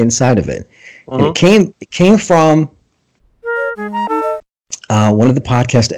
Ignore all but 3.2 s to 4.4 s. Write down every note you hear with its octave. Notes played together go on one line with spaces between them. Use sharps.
A#4
C#5
G#3 G#4
A#5
D#4 A4
D#5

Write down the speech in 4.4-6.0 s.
uh, one of the podcast